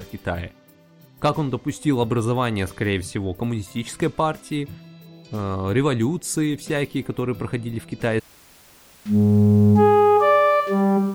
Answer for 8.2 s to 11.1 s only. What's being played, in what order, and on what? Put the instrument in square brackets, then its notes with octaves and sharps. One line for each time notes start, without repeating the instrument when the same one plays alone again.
[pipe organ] G#2
G#4
D5
G3